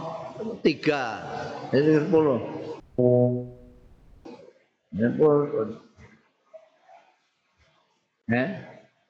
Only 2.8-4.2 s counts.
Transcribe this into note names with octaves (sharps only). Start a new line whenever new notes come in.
B2